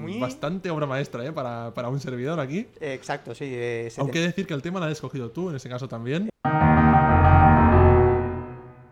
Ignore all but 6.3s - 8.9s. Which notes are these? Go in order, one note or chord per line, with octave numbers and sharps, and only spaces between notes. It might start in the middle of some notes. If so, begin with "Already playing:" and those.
D#3
D#2
D#3
D#3
F1
D#3
D#2
F1
B2